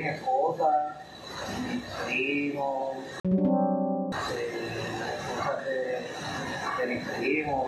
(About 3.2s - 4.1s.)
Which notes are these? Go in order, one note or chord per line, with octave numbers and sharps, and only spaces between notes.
F#3
G3
D4
C4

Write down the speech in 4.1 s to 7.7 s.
eh, las esposas de, de mis primos,